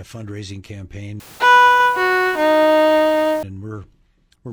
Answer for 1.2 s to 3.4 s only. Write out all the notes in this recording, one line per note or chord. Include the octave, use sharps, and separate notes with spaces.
B4
F#4
D#4